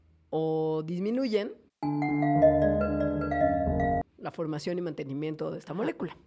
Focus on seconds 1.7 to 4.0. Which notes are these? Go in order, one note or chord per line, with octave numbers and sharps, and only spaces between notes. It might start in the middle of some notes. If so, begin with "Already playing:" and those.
D3 G#5
F#5
D3
F5
D#2
D#5
G#3 D5
B4
D3
D5
D#2
B4
F5
F#2 D#5
F#1
F5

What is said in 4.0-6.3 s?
la formación y mantenimiento de esta molécula.